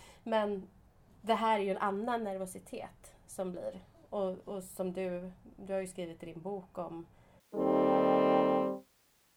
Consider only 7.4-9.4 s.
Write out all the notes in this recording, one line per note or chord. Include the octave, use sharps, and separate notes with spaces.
D#2 G3 C4 D#4 A4